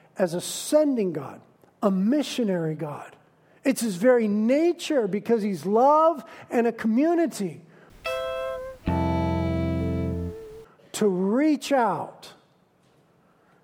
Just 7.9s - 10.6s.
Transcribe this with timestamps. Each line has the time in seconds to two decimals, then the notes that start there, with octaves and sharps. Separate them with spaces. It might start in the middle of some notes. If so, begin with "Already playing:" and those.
8.06 C5 E5
8.87 C2 F2 E4 A5
9.78 A4